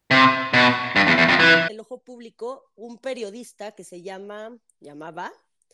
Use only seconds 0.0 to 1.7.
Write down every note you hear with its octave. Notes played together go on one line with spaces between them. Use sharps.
C3
B2
G2
E2
E2
F2
E3